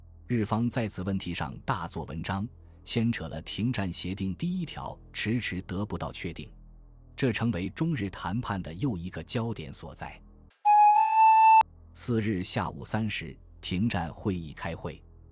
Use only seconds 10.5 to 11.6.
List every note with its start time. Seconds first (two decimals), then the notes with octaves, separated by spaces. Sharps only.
10.65 G#5
10.95 A5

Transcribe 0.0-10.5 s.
日方在此问题上大做文章，牵扯了停战协定第一条，迟迟得不到确定，这成为中日谈判的又一个焦点所在。